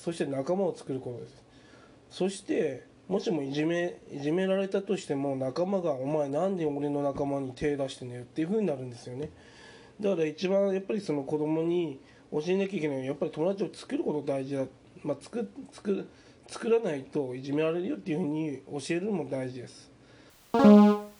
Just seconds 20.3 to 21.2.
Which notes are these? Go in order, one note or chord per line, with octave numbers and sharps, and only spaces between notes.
A#3
C#4
G#3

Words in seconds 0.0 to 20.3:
そして仲間を作ることです。そしてもしもいじめいじめられたとしても仲間が「お前なんで俺の仲間に手出してんのよ」っていうふうになるんですよね。だから一番やっぱりその子供に教えなきゃいけないのはやっぱり友達を作ること大事だ。まあ作作作らないといじめられるよっていうふうに教えるのも大事です。